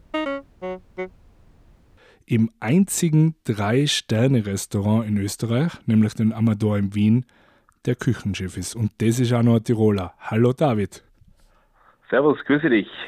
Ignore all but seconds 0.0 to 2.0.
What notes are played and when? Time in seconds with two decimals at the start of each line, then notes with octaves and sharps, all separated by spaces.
0.14 D#4
0.26 C#4
0.62 F#3
0.98 F#3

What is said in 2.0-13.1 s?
im einzigen Drei-Sterne-Restaurant in Österreich, nämlich den Amador in Wien, der Küchenchef ist. Und das ist auch noch ein Tiroler. Hallo David. Servus, grüße dich.